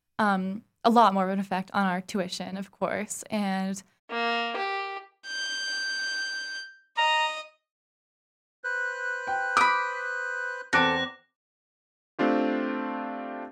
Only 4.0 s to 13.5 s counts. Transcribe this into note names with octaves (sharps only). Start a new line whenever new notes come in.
A#3
G4
G6
D#5 A#5
B4 C5 F#6
G5
B5 D6 D#6 B6
E2 C4 A4 D6 F#6 A#6 D7
A3 C4 D4 F4 G4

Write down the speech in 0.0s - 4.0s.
um, a lot more of an effect on our tuition, of course, and